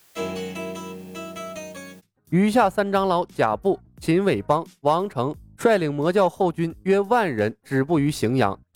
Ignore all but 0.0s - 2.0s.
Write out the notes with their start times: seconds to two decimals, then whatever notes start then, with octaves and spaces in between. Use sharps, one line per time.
0.15 F#2 D#3 G#3 E4 E5
0.36 F#4 F#5
0.55 E4 E5
0.75 E4 E5
1.15 E4 E5
1.36 E4 E5
1.56 D#4 D#5
1.75 C#4 C#5